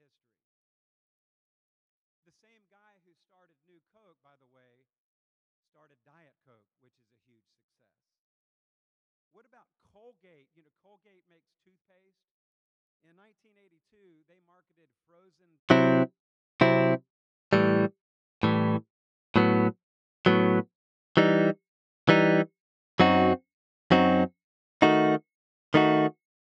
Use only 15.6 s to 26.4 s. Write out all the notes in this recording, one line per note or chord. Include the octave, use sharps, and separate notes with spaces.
C3 F#3 C4 E4
C3 F#3 C4 E4
A2 E3 G3
A2 E3 G3
A2 F#3 B3
A2 F#3 B3
E3 G3 D#4
E3 G3 D#4
F#2 F#3 C4 D#4 F#4
F#2 F#3 C4 D#4 F#4
D#3 A3 D#4 F#4
D#3 A3 D#4 F#4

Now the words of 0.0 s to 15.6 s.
history. The same guy who started New Coke, by the way, started Diet Coke, which is a huge success. What about Colgate? You know, Colgate makes toothpaste. In 1982, they marketed frozen